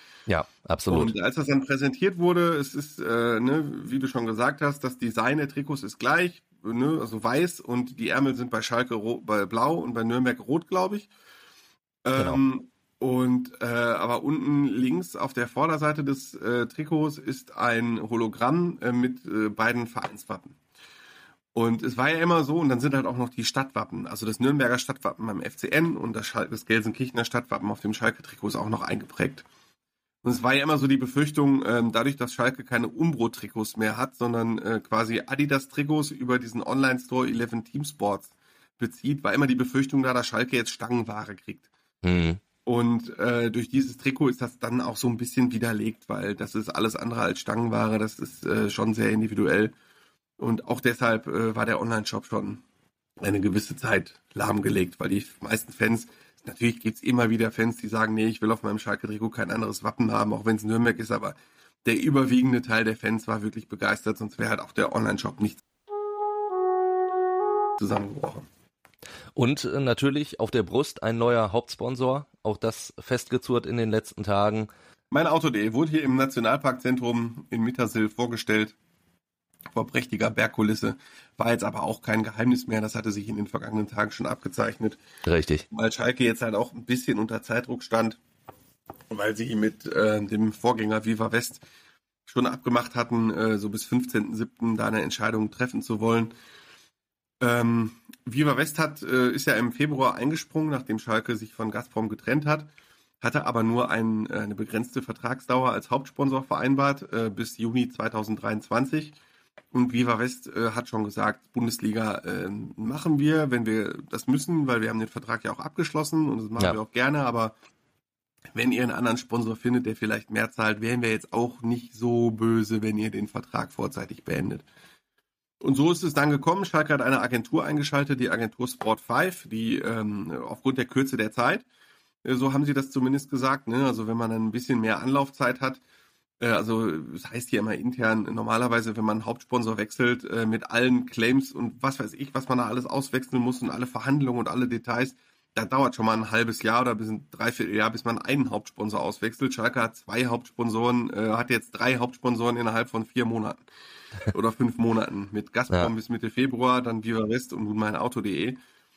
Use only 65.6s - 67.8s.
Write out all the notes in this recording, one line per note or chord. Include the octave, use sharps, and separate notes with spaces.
G#4
G#4
F#4
F#4
G#4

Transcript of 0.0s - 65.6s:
Ja, absolut. Und als das dann präsentiert wurde, es ist, äh, ne, wie du schon gesagt hast, das Design der Trikots ist gleich, ne, also weiß und die Ärmel sind bei Schalke bei blau und bei Nürnberg rot, glaube ich. Genau. Ähm, und äh, aber unten links auf der Vorderseite des äh, Trikots ist ein Hologramm äh, mit äh, beiden Vereinswappen. Und es war ja immer so, und dann sind halt auch noch die Stadtwappen, also das Nürnberger Stadtwappen beim FCN und das, Schal das Gelsenkirchener Stadtwappen auf dem Schalke-Trikot ist auch noch eingeprägt. Und es war ja immer so die Befürchtung, ähm, dadurch, dass Schalke keine Umbro-Trikots mehr hat, sondern äh, quasi Adidas-Trikots über diesen Online-Store 11 Team Sports bezieht, war immer die Befürchtung da, dass Schalke jetzt Stangenware kriegt. Mhm. Und äh, durch dieses Trikot ist das dann auch so ein bisschen widerlegt, weil das ist alles andere als Stangenware, das ist äh, schon sehr individuell. Und auch deshalb äh, war der Online-Shop schon eine gewisse Zeit lahmgelegt, weil die meisten Fans Natürlich gibt's immer wieder Fans, die sagen, nee, ich will auf meinem Schalke-Trikot kein anderes Wappen haben, auch wenn es Nürnberg ist, aber der überwiegende Teil der Fans war wirklich begeistert, sonst wäre halt auch der Online-Shop nicht